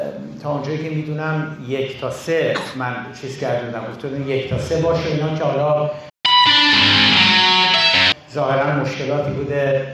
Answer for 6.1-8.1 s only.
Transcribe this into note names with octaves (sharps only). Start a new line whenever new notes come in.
B5
D4 D5
G#3 C4
F#3
E5
F#2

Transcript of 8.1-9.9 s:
ظاهرا مشکلاتی بوده.